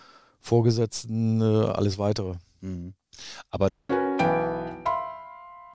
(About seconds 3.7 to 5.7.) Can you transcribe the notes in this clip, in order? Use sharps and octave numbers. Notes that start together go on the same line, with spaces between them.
C#4 F#4 A#4 B4 G#5
B1 E3 B3 G5 G#5 D7
E5 F5 B5 C6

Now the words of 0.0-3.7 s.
Vorgesetzten äh, alles weitere. Mhm. Aber